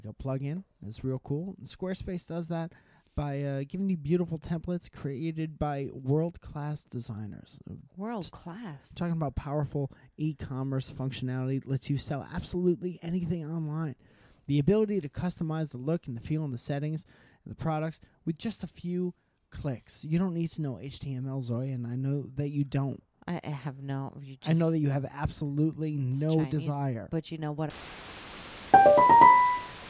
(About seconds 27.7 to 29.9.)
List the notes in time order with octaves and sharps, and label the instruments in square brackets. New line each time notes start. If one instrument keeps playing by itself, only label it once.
[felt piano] G5
D5
B5
A#5
B5